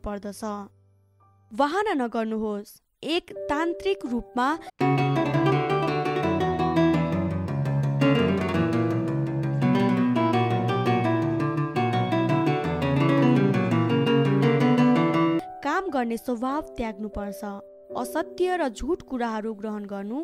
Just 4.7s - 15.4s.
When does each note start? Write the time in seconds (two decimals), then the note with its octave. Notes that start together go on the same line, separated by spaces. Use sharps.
4.81 C#3 F#4
4.98 C#3 F#4
5.16 C#2 E4
5.26 D4
5.34 D3 E4
5.46 G4
5.52 D3 F#4
5.70 D2 G4
5.82 E4
5.87 D3 F#4
6.05 D3 F#4
6.16 F#4
6.23 F#2 E4
6.40 E2 F#4
6.59 E3 F#4
6.76 E2 E4
6.94 E3 D4
7.12 F#2
7.31 F#2
7.48 C#2
7.65 C#2
7.83 C#2
8.01 D3 C#4
8.15 F#2 A#3
8.28 G3
8.37 F#2 F#3
8.49 F#3
8.54 A#2 E3
8.73 A#2
8.90 B1
9.08 C#2
9.27 C#2
9.43 C#2
9.62 B2 F#3
9.75 B2 G3
9.89 F#3
9.97 B2
10.16 A#2 E4
10.33 A#2 F#4
10.50 B1 F#4
10.68 B1 G4
10.86 A#2 F#4
11.04 A#2 E4
11.22 D2
11.40 D3
11.57 D3
11.76 A#2 F#4
11.93 B1 F#4
12.12 B1 E4
12.29 D3 E4
12.46 D3 F#4
12.64 E2 D4
12.82 C#3 C#4
12.96 E3 D4
13.09 C#4
13.18 C#3 B3
13.35 B1 G3
13.54 A#2 F#3
13.71 A#2 E3
13.89 C#3 A#3
14.06 C#3 A#3
14.25 C#3 G3
14.42 D3 A#3
14.60 D3 B3
14.78 D3 B3
14.96 E3 D4
15.14 E3